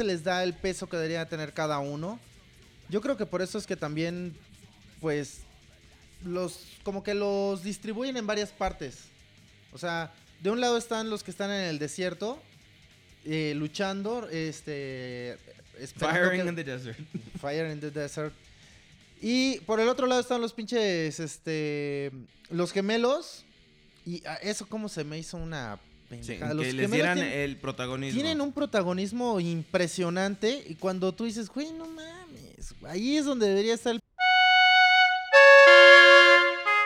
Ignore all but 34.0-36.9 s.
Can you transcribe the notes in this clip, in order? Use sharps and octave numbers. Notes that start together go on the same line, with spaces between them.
F#5
C#5 A5
F4
G#4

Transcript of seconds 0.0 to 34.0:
les da el peso que debería tener cada uno. Yo creo que por eso es que también, pues, los, como que los distribuyen en varias partes. O sea, de un lado están los que están en el desierto, eh, luchando, este, Firing que- in the desert. Fire in the Desert. Y por el otro lado están los pinches, este, los gemelos. Y a eso como se me hizo una pendejada. que les dieran tienen- el protagonismo. tienen un protagonismo impresionante y cuando tú dices, güey, no mames, ahí es donde debería estar el